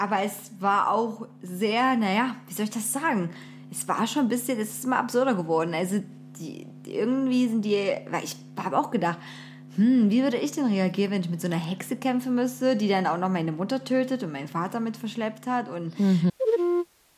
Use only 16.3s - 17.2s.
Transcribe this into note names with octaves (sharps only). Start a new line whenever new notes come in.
C5
A4
A#4
F4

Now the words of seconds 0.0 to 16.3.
aber es war auch sehr, naja, wie soll ich das sagen? Es war schon ein bisschen, es ist immer absurder geworden. Also die, die irgendwie sind die, weil ich habe auch gedacht, hm, wie würde ich denn reagieren, wenn ich mit so einer Hexe kämpfen müsste, die dann auch noch meine Mutter tötet und meinen Vater mit verschleppt hat und mhm.